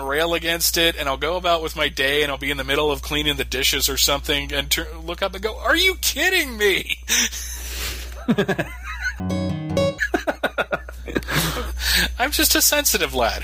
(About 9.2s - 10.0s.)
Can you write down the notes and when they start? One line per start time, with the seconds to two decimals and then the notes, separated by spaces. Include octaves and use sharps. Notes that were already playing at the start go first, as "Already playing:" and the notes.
Already playing: F#2
9.30 D#3 C#5
9.49 D#3
9.70 F#2
9.77 C#5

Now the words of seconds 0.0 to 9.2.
rail against it, and I'll go about with my day, and I'll be in the middle of cleaning the dishes or something, and tur look up and go, "Are you kidding me?"